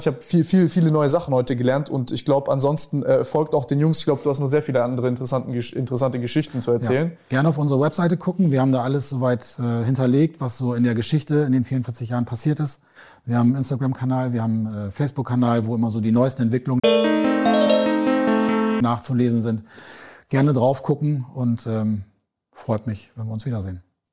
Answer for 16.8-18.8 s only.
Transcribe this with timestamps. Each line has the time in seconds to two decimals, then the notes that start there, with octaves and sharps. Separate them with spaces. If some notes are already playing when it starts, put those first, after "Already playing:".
16.83 A3 A#4 D5
17.04 D#4
17.24 C4
17.45 A3 F5
17.54 D#5
17.61 D5
17.67 A3 C5 D#5
17.86 D#4
18.07 C4
18.27 A3
18.49 A3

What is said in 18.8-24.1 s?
nachzulesen sind. Gerne drauf gucken und ähm, freut mich, wenn wir uns wiedersehen.